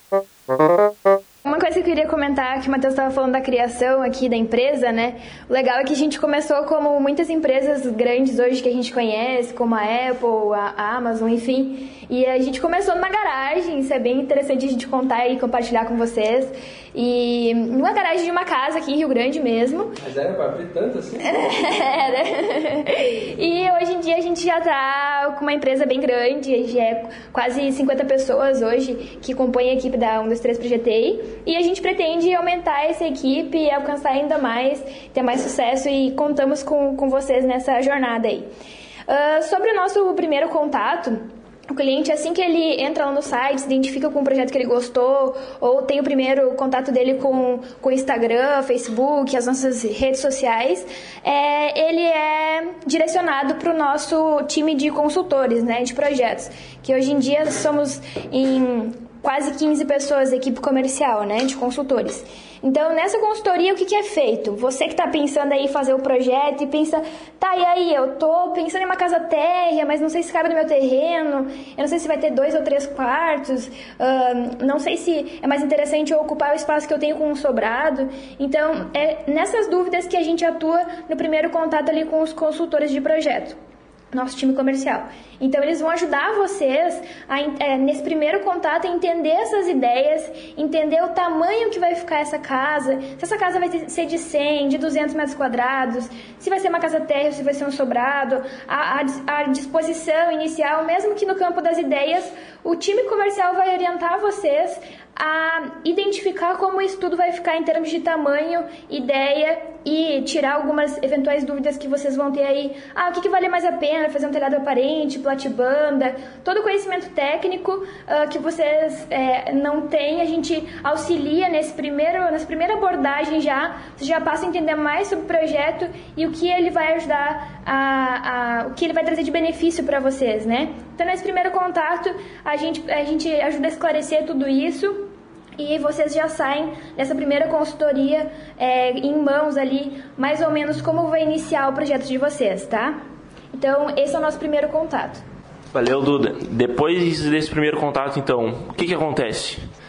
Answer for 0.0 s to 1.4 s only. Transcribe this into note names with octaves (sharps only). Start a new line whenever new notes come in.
G3
C3
D#3
F3
G#3
G3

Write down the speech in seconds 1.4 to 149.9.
uma coisa que eu queria comentar, que o Matheus estava falando da criação aqui da empresa, né? O legal é que a gente começou como muitas empresas grandes hoje que a gente conhece, como a Apple, a Amazon, enfim. E a gente começou numa garagem, isso é bem interessante a gente contar e compartilhar com vocês. E numa garagem de uma casa aqui em Rio Grande mesmo. Mas era pra abrir tanto assim? era. E hoje em dia a gente já tá com uma empresa bem grande, já é quase 50 pessoas hoje que compõem a equipe da 123 Projetei. E a gente pretende aumentar essa equipe e alcançar ainda mais, ter mais sucesso e contamos com, com vocês nessa jornada aí. Uh, sobre o nosso primeiro contato, o cliente, assim que ele entra lá no site, se identifica com um projeto que ele gostou, ou tem o primeiro contato dele com o Instagram, Facebook, as nossas redes sociais, é, ele é direcionado para o nosso time de consultores, né, de projetos, que hoje em dia somos em quase 15 pessoas, equipe comercial, né, de consultores. Então, nessa consultoria, o que, que é feito? Você que está pensando aí fazer o projeto e pensa, tá, e aí, eu tô pensando em uma casa térrea, mas não sei se cabe no meu terreno, eu não sei se vai ter dois ou três quartos, uh, não sei se é mais interessante eu ocupar o espaço que eu tenho com um sobrado. Então, é nessas dúvidas que a gente atua no primeiro contato ali com os consultores de projeto nosso time comercial. Então eles vão ajudar vocês a, é, nesse primeiro contato a entender essas ideias, entender o tamanho que vai ficar essa casa, se essa casa vai ser de 100, de 200 metros quadrados, se vai ser uma casa térrea, se vai ser um sobrado, a, a, a disposição inicial, mesmo que no campo das ideias, o time comercial vai orientar vocês a identificar como isso tudo vai ficar em termos de tamanho, ideia e tirar algumas eventuais dúvidas que vocês vão ter aí. Ah, o que, que vale mais a pena? Fazer um telhado aparente, platibanda, todo o conhecimento técnico uh, que vocês é, não têm, a gente auxilia nesse primeiro, nessa primeira abordagem já, você já passa a entender mais sobre o projeto e o que ele vai ajudar a, a o que ele vai trazer de benefício para vocês, né? Então nesse primeiro contato a gente, a gente ajuda a esclarecer tudo isso e vocês já saem dessa primeira consultoria é, em mãos ali, mais ou menos como vai iniciar o projeto de vocês, tá? Então, esse é o nosso primeiro contato. Valeu, Duda. Depois desse primeiro contato, então, o que, que acontece?